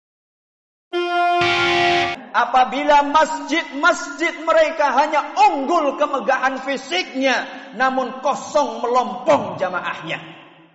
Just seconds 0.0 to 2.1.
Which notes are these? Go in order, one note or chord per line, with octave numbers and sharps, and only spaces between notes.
F4
C#4 G4